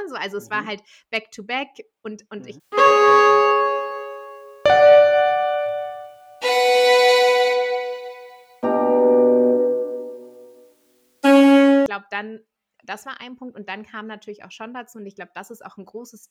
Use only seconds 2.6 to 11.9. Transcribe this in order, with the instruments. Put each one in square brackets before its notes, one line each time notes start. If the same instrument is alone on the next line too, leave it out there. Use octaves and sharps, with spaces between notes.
[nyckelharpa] G#4 C#5
[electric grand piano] D5 F#5
[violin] B4 F#5
[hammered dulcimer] B2 D4 G4 A#5
[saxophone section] C#4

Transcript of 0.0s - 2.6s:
So, also es Mhm. war halt back to back und, und ich Mhm.